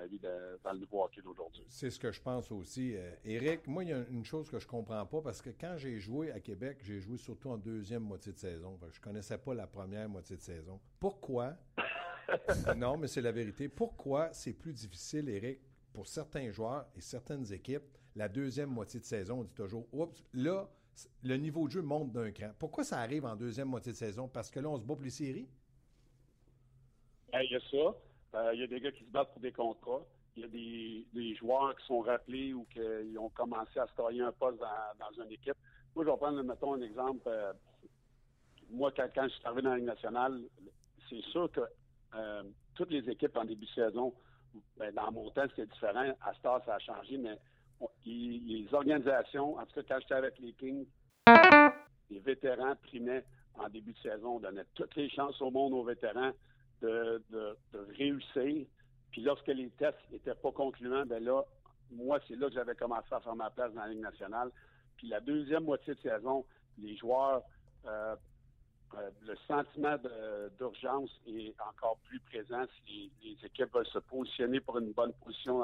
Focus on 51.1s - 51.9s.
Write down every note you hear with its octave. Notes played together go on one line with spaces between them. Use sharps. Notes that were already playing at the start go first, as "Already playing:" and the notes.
A#3
E4
F#4
D4